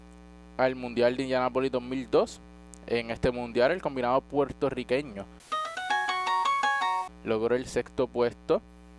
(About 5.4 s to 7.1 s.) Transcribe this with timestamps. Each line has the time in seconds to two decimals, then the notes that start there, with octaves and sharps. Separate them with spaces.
5.52 D#5
5.65 E5
5.77 F#5
5.90 F#4 G#5
6.08 F#4 C#6
6.26 C#5 A#5
6.45 C#5 C#6
6.63 C#5 G#5
6.81 F#4 A#5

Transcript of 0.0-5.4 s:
al Mundial de Indianapolis 2002. En este mundial el combinado puertorriqueño